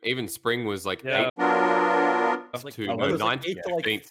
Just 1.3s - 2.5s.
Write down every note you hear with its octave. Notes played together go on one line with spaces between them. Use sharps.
F#3 B3 D4 F4 A#4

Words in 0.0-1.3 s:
Even spring was like Yeah.